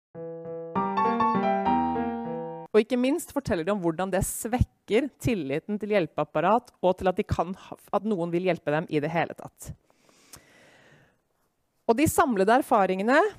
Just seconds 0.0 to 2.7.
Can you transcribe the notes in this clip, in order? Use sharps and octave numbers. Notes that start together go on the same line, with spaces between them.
E3
E3
G3 A#5 D6
A5 C#6
A#3
A5 C#6
G3
E5 G5
E2 G5 A#5
A#3
E3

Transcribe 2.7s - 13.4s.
Og ikke minst forteller de om hvordan det svekker tilliten til hjelpeapparat og til at, kan, at, noen vil hjelpe dem i det hele tatt. Og de samlede erfaringene